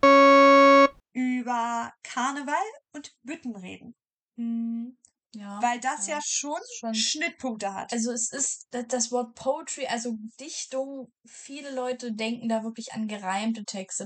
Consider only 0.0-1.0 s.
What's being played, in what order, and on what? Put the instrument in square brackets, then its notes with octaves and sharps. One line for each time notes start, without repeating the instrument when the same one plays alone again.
[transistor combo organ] C#4 C#5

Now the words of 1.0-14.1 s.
über Karneval und Büttenreden. Hm, ja. Weil das ja, ja schon, schon. Schnittpunkte hat. Also es ist da- das Wort Poetry, also Dichtung, viele Leute denken da wirklich an gereimte Texte.